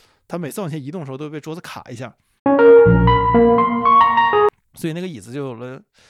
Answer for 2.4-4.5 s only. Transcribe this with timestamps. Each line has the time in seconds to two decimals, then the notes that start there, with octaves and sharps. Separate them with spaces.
2.46 C#4
2.59 A#4
2.86 A#1
3.07 B5
3.34 A#3
3.58 C6
3.85 C#6
4.01 A#5
4.17 A#5
4.33 G#4